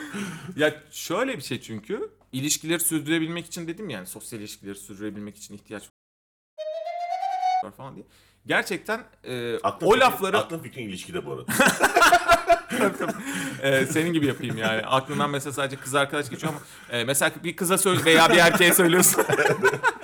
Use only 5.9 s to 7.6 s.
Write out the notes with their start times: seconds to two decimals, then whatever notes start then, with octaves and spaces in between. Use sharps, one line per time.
6.58 D#5
6.73 E5
6.85 F5
6.99 F5
7.10 F#5
7.21 G5
7.30 F#5
7.41 F#5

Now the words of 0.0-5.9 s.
Ya şöyle bir şey çünkü ilişkileri sürdürebilmek için dedim yani sosyal ilişkileri sürdürebilmek için ihtiyaç